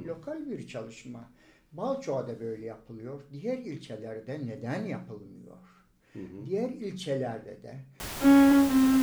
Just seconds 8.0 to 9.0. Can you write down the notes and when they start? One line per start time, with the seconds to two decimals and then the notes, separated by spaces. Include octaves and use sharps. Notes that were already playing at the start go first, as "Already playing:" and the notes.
8.22 C#4
8.66 C4